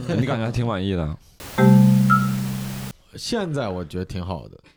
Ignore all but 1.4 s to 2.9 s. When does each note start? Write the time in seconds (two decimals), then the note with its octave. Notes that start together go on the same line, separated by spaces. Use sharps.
1.58 C3 G3 A3 G4
2.10 E6 F6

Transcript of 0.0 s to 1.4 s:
你感觉还挺满意的？